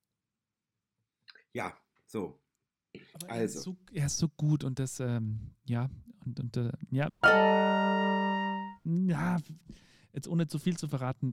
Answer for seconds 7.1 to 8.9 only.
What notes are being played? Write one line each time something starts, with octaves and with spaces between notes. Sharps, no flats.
G3 A4 D#5 F#5 A#5 F6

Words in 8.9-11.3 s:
ja, jetzt ohne zu viel zu verraten,